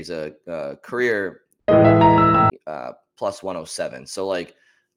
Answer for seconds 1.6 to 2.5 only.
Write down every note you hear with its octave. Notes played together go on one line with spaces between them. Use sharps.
A2 E3 G#3 D#5
E5
A#5
E6
A2 E6